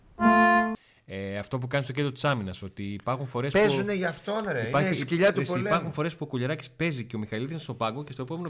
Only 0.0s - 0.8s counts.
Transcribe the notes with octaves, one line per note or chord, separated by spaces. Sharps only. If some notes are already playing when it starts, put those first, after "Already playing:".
A3 F4